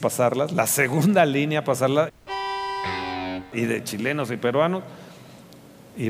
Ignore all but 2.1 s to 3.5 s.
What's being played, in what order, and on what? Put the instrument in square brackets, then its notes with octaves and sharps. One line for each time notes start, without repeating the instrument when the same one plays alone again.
[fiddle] G4 B5
[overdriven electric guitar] F#2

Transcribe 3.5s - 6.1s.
y de chilenos y peruanos, y